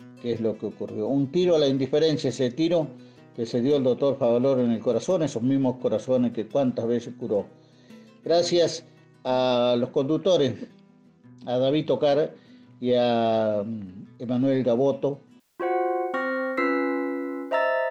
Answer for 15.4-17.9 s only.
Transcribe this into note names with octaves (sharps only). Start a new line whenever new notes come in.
F4 F#4 C5 F#5
C4 C5 C#6 F6 A#6
C#4 F4 B4 E6 B6 C7
C5 D#5 E5 A#5 E6 A6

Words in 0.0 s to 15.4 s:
qué es lo que ocurrió. Un tiro a la indiferencia, ese tiro que se dio el doctor Favaloro en el corazón, esos mismos corazones que cuántas veces curó. Gracias a los conductores, a David Tocar y a mm, Emanuel Gaboto